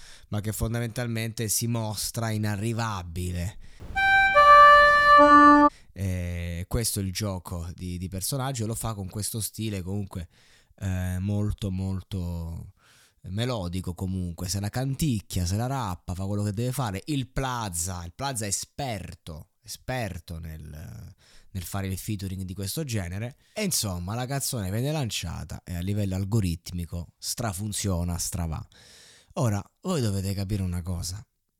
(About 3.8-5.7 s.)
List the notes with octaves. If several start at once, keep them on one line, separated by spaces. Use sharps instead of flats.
G5
D5
D4